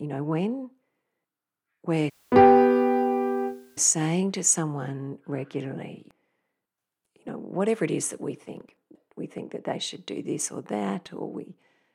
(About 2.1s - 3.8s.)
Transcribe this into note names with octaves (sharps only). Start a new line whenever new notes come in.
B3 G4